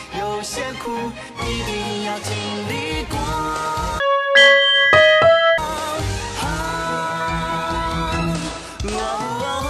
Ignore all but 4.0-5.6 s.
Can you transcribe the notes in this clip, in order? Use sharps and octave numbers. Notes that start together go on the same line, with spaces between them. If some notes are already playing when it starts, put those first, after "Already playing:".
Already playing: C#5
G#6 B6 G7
D#5
E5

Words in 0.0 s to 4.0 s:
有些苦一定要经历过。